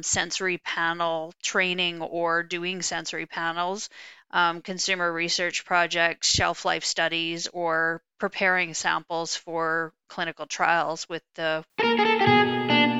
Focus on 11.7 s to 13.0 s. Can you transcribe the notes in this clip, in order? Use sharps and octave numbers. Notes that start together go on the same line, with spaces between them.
A4
A#3 A#4
G#4
A4
G4
B2 G#4
A#3 D4